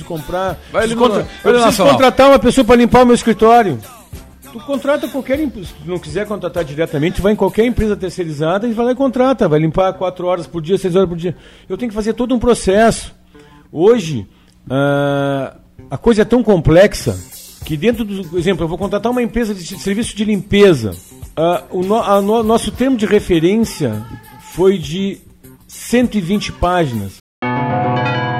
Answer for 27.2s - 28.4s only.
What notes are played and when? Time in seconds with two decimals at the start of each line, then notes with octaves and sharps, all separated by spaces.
27.42 B2 B3
27.56 C#3
27.70 G#2
27.84 B2
27.96 B2 E4
28.05 C#4
28.15 E4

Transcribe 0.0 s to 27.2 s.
comprar, Vai preciso, contra... eu preciso contratar uma pessoa para limpar o meu escritório. Tu contrata qualquer se tu não quiser contratar diretamente, tu vai em qualquer empresa terceirizada e vai lá e contrata, vai limpar quatro horas por dia, seis horas por dia. Eu tenho que fazer todo um processo. Hoje, uh, a coisa é tão complexa que dentro do exemplo, eu vou contratar uma empresa de serviço de limpeza. Uh, o no, no, nosso termo de referência foi de 120 páginas.